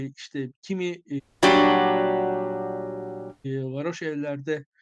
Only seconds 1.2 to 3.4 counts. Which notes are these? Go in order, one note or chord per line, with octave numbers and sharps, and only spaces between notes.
A#2 F#3 G3 D4 F#4 G4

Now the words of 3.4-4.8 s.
varoş evlerde